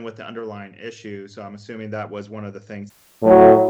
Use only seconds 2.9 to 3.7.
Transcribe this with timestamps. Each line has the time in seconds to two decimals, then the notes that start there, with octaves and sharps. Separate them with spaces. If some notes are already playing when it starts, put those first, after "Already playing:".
3.23 A2 F#3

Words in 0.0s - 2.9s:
with the underlying issue. So I'm assuming that was one of the things